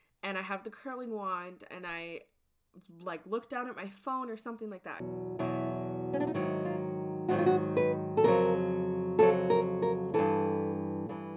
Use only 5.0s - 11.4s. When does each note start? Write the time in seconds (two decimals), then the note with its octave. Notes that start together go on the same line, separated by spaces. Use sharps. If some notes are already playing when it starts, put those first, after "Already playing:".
Already playing: E2 B2 F#3
5.39 E2 B2 F#3 E4
6.13 C#4
6.20 D4
6.27 D#4
6.34 G#2 D#3 F#3 E4
6.65 F4
7.29 G#2 D#3 F#3 F#4
7.39 F4
7.46 F#4
7.77 B4
8.17 A4
8.24 F2 C#3 F#3 A#4
9.19 F2 C#3 F#3 A4
9.50 A#4
9.82 A#4
10.14 G2 E3 A4
11.09 G2 E3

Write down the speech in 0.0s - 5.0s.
and I have the curling wand and I like look down at my phone or something like that.